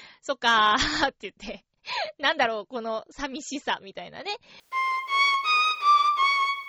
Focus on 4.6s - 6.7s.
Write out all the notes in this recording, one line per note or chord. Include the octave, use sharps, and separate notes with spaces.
C6
C#6
D#6
D6
C#6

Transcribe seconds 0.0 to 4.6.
そっかーって言ってなんだろう、この寂しさみたいなね。